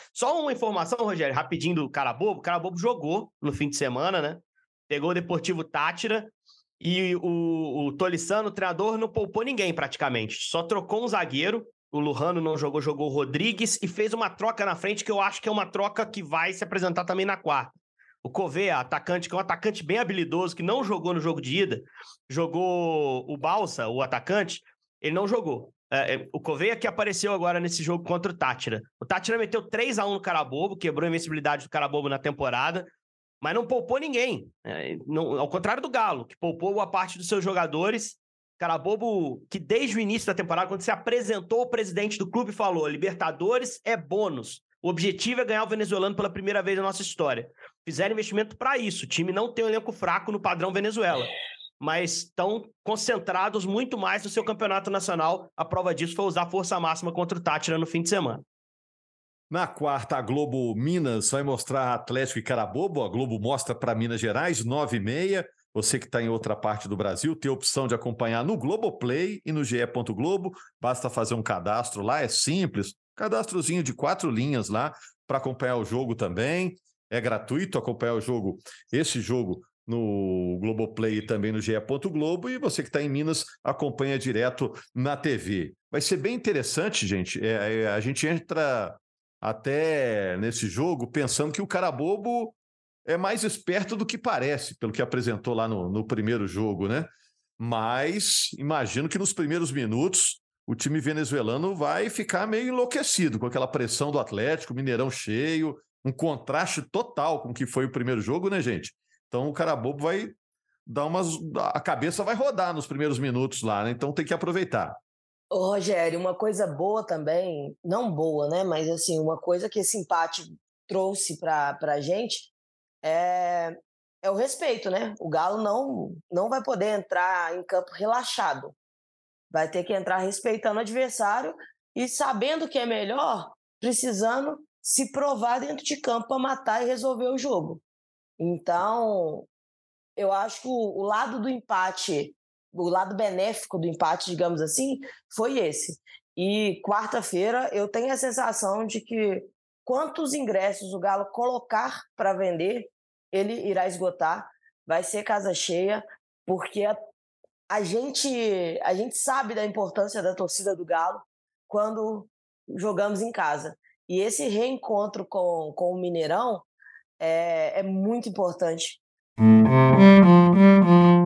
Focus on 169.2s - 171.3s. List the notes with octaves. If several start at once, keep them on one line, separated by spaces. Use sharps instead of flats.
A2
C3
G3
F3
G3
F3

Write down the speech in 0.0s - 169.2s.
Só uma informação, Rogério, rapidinho do Carabobo. O Carabobo jogou no fim de semana, né? Pegou o Deportivo Tátira, e o, o Tolissano, o treinador, não poupou ninguém praticamente. Só trocou um zagueiro. O Lujano não jogou, jogou o Rodrigues e fez uma troca na frente que eu acho que é uma troca que vai se apresentar também na quarta. O Covea, atacante, que é um atacante bem habilidoso, que não jogou no jogo de ida, jogou o Balsa, o atacante, ele não jogou. É, é o Coveia que apareceu agora nesse jogo contra o Tátira. O Tátira meteu 3 a 1 no Carabobo, quebrou a invencibilidade do Carabobo na temporada mas não poupou ninguém. É, não, ao contrário do Galo, que poupou boa parte dos seus jogadores. Carabobo, que desde o início da temporada, quando se apresentou, o presidente do clube falou: Libertadores é bônus. O objetivo é ganhar o venezuelano pela primeira vez na nossa história. Fizeram investimento para isso. O time não tem um elenco fraco no padrão Venezuela, mas estão concentrados muito mais no seu campeonato nacional. A prova disso foi usar força máxima contra o Tátira no fim de semana. Na quarta, a Globo Minas vai mostrar Atlético e Carabobo. A Globo mostra para Minas Gerais, 9 e meia. Você que está em outra parte do Brasil tem a opção de acompanhar no Globoplay e no GE. Globo. Basta fazer um cadastro lá, é simples. Cadastrozinho de quatro linhas lá para acompanhar o jogo também. É gratuito acompanhar o jogo, esse jogo no Globoplay e também no GE. Globo. E você que está em Minas acompanha direto na TV. Vai ser bem interessante, gente. É, é a gente entra até nesse jogo pensando que o cara bobo é mais esperto do que parece, pelo que apresentou lá no, no primeiro jogo, né? Mas imagino que nos primeiros minutos o time venezuelano vai ficar meio enlouquecido com aquela pressão do Atlético, Mineirão cheio, um contraste total com o que foi o primeiro jogo, né, gente? Então o cara bobo vai dar umas. A cabeça vai rodar nos primeiros minutos lá, né? Então tem que aproveitar. Ô, Rogério, uma coisa boa também, não boa, né? Mas assim, uma coisa que esse empate trouxe para a gente é, é o respeito, né? O Galo não, não vai poder entrar em campo relaxado. Vai ter que entrar respeitando o adversário e sabendo que é melhor, precisando se provar dentro de campo para matar e resolver o jogo. Então, eu acho que o, o lado do empate o lado benéfico do empate, digamos assim, foi esse. E quarta-feira eu tenho a sensação de que quantos ingressos o Galo colocar para vender, ele irá esgotar. Vai ser casa cheia, porque a, a, gente, a gente sabe da importância da torcida do Galo quando jogamos em casa. E esse reencontro com, com o Mineirão é, é muito importante.